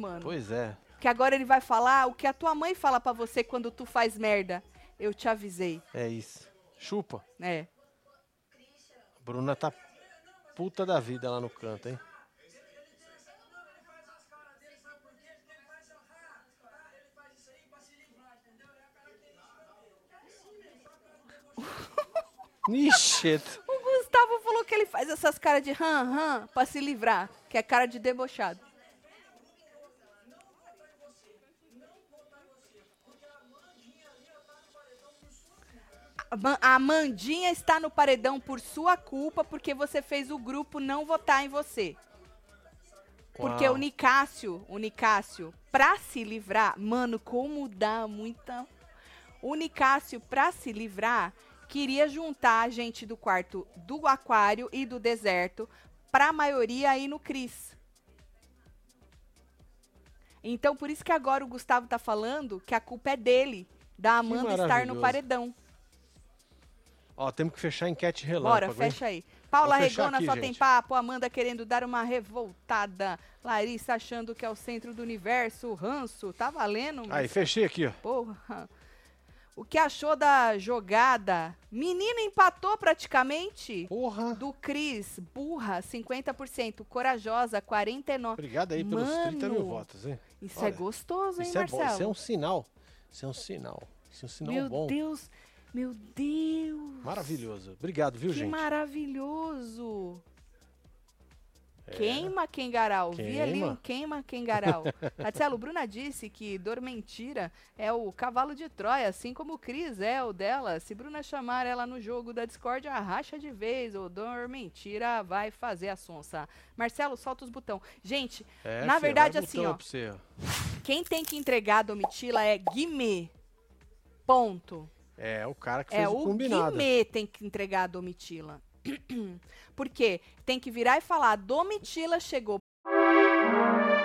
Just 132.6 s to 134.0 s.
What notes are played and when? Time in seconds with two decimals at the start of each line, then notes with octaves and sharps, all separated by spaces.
132.85 E4 G4 C#5
133.40 G#3 A#3
133.71 D5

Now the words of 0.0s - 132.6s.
mano. Pois é. Que agora ele vai falar o que a tua mãe fala pra você quando tu faz merda. Eu te avisei. É isso. Chupa. É. Bruna tá puta da vida lá no canto, hein? Ixi, O Gustavo falou que ele faz essas caras de ram, ram pra se livrar. Que é cara de debochado. A Ma- A Mandinha está no paredão por sua culpa, porque você fez o grupo não votar em você. Porque Uau. o Nicásio, o Nicásio, pra se livrar, mano, como dá muita. O Nicásio, pra se livrar, queria juntar a gente do quarto do aquário e do deserto pra maioria ir no Cris. Então, por isso que agora o Gustavo tá falando que a culpa é dele, da Amanda estar no paredão. Ó, temos que fechar a enquete relâmpago. Bora, hein? fecha aí. Paula Regona aqui, só tem gente. papo. Amanda querendo dar uma revoltada. Larissa achando que é o centro do universo. Ranço. Tá valendo? Aí, mas- fechei aqui, ó. Porra. O que achou da jogada? Menina empatou praticamente. Porra. Do Cris, burra, 50%. Corajosa, 49%. Obrigado aí pelos Mano, 30 mil votos, hein? Isso Olha, é gostoso, hein, Isso é bom, Marcelo? isso é um sinal. Isso é um sinal. Isso é um sinal Meu bom. Deus, meu Deus. Maravilhoso. Obrigado, viu, Que gente? maravilhoso. Queima Kengarau. Vi ali Queima. um queima Kengarau. Marcelo, Bruna disse que Dormentira é o cavalo de Troia, assim como o Cris é o dela. Se Bruna chamar ela no jogo da Discord, racha de vez. O Dormentira vai fazer a sonsa. Marcelo, solta os botão. Gente, É, na filha, verdade, assim, ó. Quem tem que entregar a Domitila é Guimê. Ponto. É, o cara que É fez o o combinado. Guimê tem que entregar a Domitila. Porque tem que virar e falar: Domitila chegou